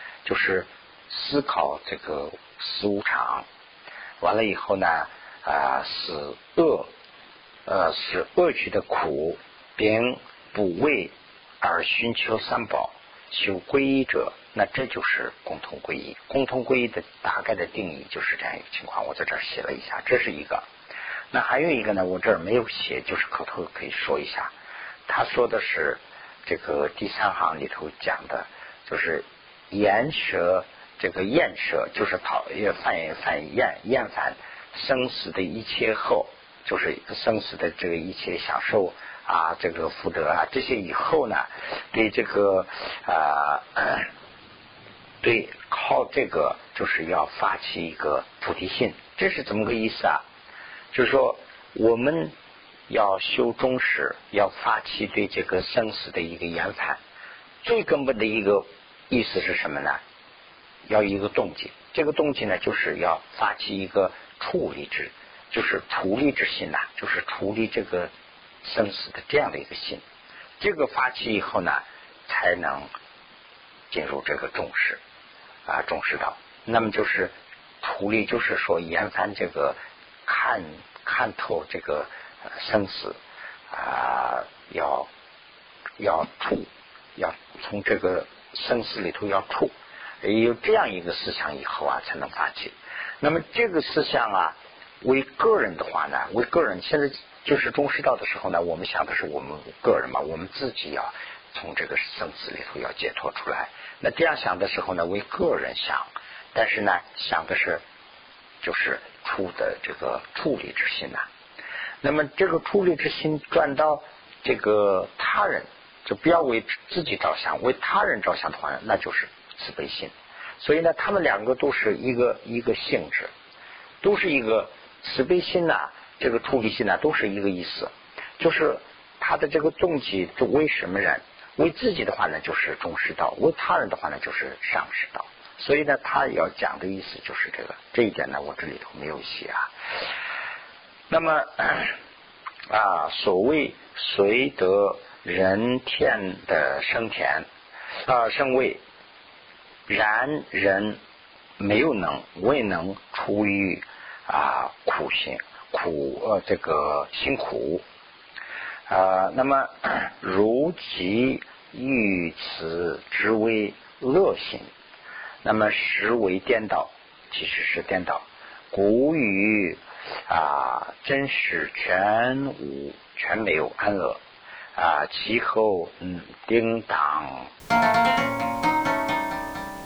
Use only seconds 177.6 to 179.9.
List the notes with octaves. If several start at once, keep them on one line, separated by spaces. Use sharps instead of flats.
A2 A#3
A3
A3 A#3
C4
A#2 C#4
A#2
F#3 D#4
A3 C#4
G3 D#4
G3
G3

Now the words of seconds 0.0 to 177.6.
就是思考这个死无常，完了以后呢，啊，死恶，呃，是恶趣的苦，并不为而寻求三宝，求皈依者，那这就是共同皈依。共同皈依的大概的定义就是这样一个情况，我在这儿写了一下，这是一个。那还有一个呢，我这儿没有写，就是口头可以说一下。他说的是这个第三行里头讲的，就是厌舍这个厌舍，就是讨厌犯犯厌厌烦生死的一切后，就是生死的这个一切享受啊，这个福德啊，这些以后呢，对这个啊，对靠这个就是要发起一个菩提心，这是怎么个意思啊？就是说，我们要修中史，要发起对这个生死的一个研判。最根本的一个意思是什么呢？要一个动机。这个动机呢，就是要发起一个处理之，就是处理之心呐，就是处理这个生死的这样的一个心。这个发起以后呢，才能进入这个重视啊，重视道。那么就是处理，就是说研判这个。看看透这个生死啊，要要处，要从这个生死里头要出，有这样一个思想以后啊，才能发起。那么这个思想啊，为个人的话呢，为个人现在就是中世道的时候呢，我们想的是我们个人嘛，我们自己要从这个生死里头要解脱出来。那这样想的时候呢，为个人想，但是呢，想的是就是出的这个处理之心呐。那么这个处理之心转到这个他人，就不要为自己着想，为他人着想的话，那就是慈悲心。所以呢，他们两个都是一个一个性质，都是一个慈悲心呐，这个处理心呐，都是一个意思。就是他的这个动机，就为什么人？为自己的话呢，就是中师道；为他人的话呢，就是上师道。所以呢，他要讲的意思就是这个。这一点呢，我这里头没有写啊。那么啊，所谓随得人天的生田啊生位。然人没有能未能出于啊苦行苦呃这个辛苦啊那么如其欲此之为乐行，那么实为颠倒，其实是颠倒。古语啊真实全无全没有安乐啊其后嗯叮当。